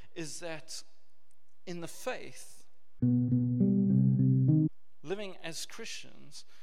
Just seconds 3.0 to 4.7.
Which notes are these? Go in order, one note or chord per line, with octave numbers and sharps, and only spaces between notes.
B2
B2
G3
C3
C3
D#3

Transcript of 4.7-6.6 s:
living as Christians,